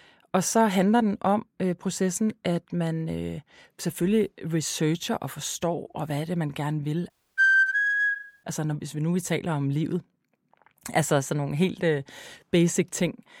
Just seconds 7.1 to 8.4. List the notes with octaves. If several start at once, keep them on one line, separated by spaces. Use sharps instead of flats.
G6
G6
G#6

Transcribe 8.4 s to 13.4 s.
Altså når, hvis vi nu vi taler om livet, altså sådan nogle helt øh, basic ting,